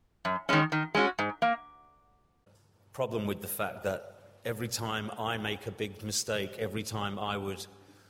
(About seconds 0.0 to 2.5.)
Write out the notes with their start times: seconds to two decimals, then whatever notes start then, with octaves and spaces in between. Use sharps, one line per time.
0.25 F#2
0.49 D#3 G#3 C#4
0.72 D#3
0.95 G#3 C#4 F#4
1.19 G#2
1.42 A#3